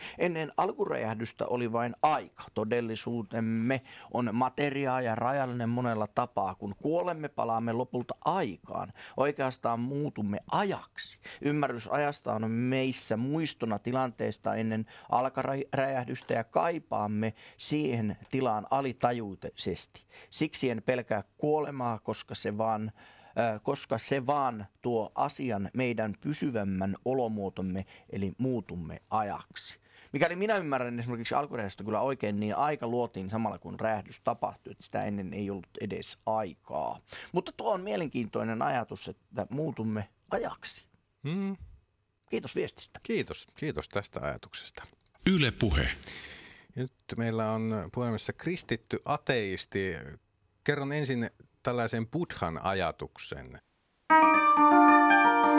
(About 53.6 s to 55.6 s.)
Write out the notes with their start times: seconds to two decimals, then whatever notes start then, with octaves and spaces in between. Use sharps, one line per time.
54.10 D#4
54.22 D6
54.34 D5
54.57 D4
54.71 F4
54.88 D5
55.10 G5
55.24 A#4
55.43 D4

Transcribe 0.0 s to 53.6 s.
Ennen alkuräjähdystä oli vain aika. Todellisuutemme on materiaa ja rajallinen monella tapaa. Kun kuolemme, palaamme lopulta aikaan. Oikeastaan muutumme ajaksi. Ymmärrys ajasta on meissä muistona tilanteesta ennen alkaräjähdystä ja kaipaamme siihen tilaan alitajuisesti. Siksi en pelkää kuolemaa, koska se vaan koska se vaan tuo asian meidän pysyvämmän olomuotomme, eli muutumme ajaksi. Mikäli minä ymmärrän esimerkiksi alkuräjähdystä kyllä oikein, niin aika luotiin samalla kun räjähdys tapahtui, että sitä ennen ei ollut edes aikaa. Mutta tuo on mielenkiintoinen ajatus, että muutumme ajaksi. Hmm. Kiitos viestistä. Kiitos, kiitos tästä ajatuksesta. Yle Puhe. Nyt meillä on puhelimessa kristitty ateisti. Kerron ensin tällaisen Buddhan ajatuksen.